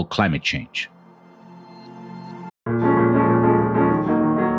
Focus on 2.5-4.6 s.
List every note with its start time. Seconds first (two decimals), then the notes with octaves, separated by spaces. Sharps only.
2.66 A#2
2.82 F3 G#3 C#4
2.97 A#2
3.13 F3 G#3 C#4
3.28 A#2
3.43 F3 G#3 C#4
3.59 A#2
3.74 F3 G#3 C#4
3.90 D#3
4.06 F#3 A#3 D#4
4.21 D#3
4.36 F#3 A#3 D#4